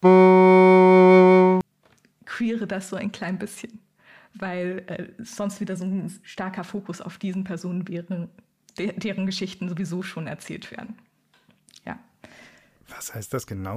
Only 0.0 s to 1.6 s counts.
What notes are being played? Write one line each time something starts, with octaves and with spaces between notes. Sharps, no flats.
F#3